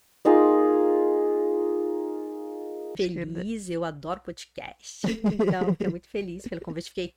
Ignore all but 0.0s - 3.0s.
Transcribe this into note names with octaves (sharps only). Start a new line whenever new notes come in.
A#3 D#4 F4 G#4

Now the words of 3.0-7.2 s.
feliz. Eu adoro podcast. Então, fiquei muito feliz pelo convite. Fiquei